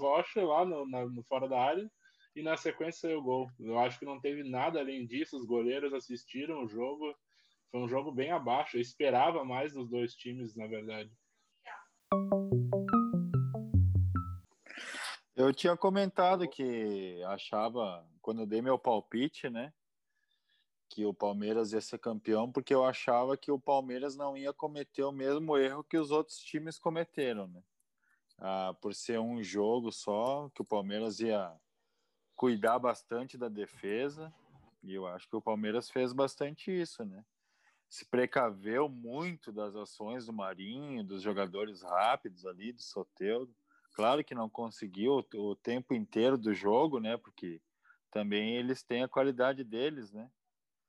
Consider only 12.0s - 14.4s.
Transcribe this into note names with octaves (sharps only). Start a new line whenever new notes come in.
G3 C#6
G3
B2
G3
E6
A#3 D#6
F3
C3 E6
A3
F#2
F#2
F2 E6